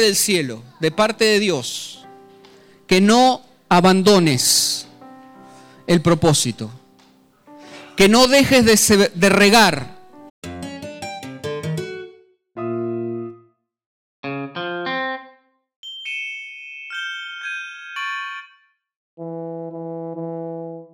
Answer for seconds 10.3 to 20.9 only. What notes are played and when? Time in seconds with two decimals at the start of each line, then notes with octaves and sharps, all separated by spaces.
10.44 F2
10.62 C#4
10.82 D4
11.02 G5
11.23 C3
11.44 D3
11.63 D#3
11.77 F#4
12.57 A#2 F4 E5 D#6
14.24 C#3
14.56 F3
14.86 C4
15.83 G7
16.05 C#7 D#7 E7
16.90 F6 G6 G7
17.41 G6 G#6 D#7
17.96 C#6 A6 D7 F#7
19.19 E3
19.72 E3
20.15 E3